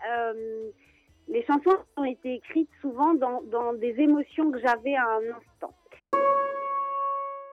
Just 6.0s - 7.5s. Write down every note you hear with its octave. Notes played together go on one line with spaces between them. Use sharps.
C#5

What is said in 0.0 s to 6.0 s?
euh, les chansons ont été écrites souvent dans, dans des émotions que j'avais à un instant.